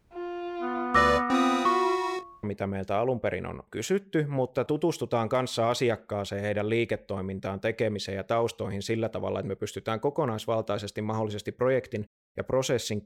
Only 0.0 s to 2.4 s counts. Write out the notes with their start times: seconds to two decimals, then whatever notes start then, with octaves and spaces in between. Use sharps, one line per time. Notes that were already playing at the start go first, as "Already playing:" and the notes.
0.13 F4
0.62 B3
0.94 D2 B4 D5 D6 E6 A#6
1.30 C4 F4 B5 D#6
1.65 F#4 C#6